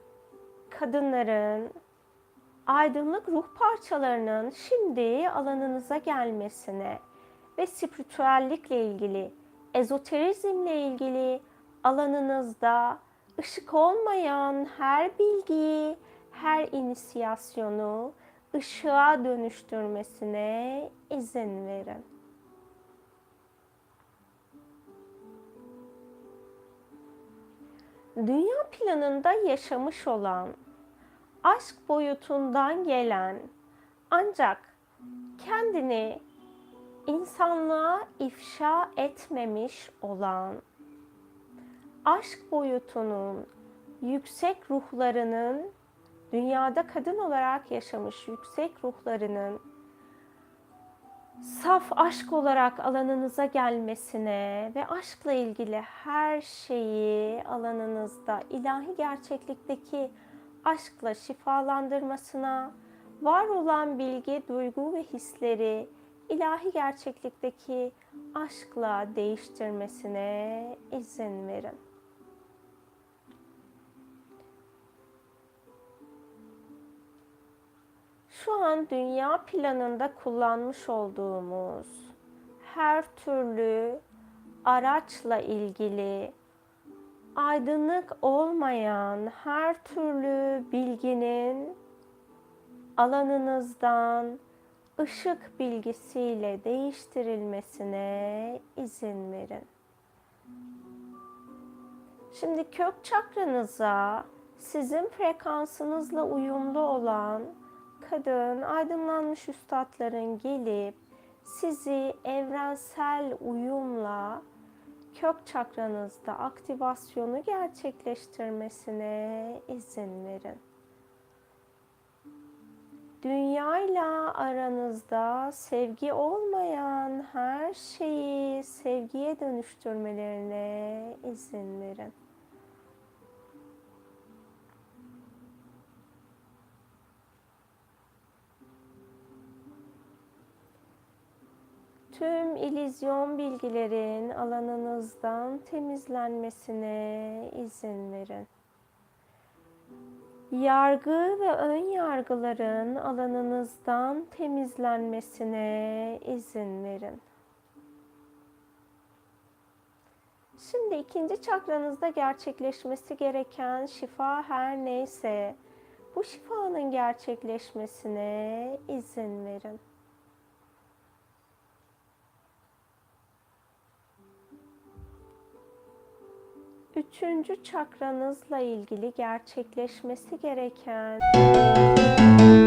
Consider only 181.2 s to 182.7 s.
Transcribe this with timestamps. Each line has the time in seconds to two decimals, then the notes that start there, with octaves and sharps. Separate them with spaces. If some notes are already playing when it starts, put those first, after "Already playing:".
Already playing: F#5
181.34 B2
181.54 A3
181.75 B2
181.96 C4
182.18 A2
182.38 A3